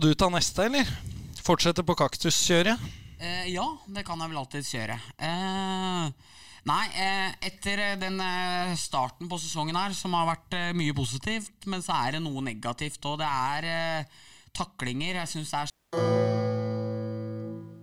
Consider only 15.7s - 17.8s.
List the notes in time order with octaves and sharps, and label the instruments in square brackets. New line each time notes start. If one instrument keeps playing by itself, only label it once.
[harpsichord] A2 E3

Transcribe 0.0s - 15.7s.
du ta neste, eller? Fortsette på kaktuskjøret? Eh, ja, det kan jeg vel alltids gjøre. Eh, nei, eh, etter eh, den eh, starten på sesongen her, som har vært mye positivt, men så er det noe negativt. Og det er taklinger jeg syns er